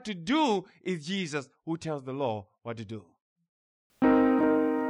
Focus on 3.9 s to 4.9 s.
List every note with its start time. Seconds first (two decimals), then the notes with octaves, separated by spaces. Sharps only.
4.02 C4 D#4 A#4
4.39 C4 D#4 A#4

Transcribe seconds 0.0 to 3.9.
to do. It's Jesus who tells the law what to do.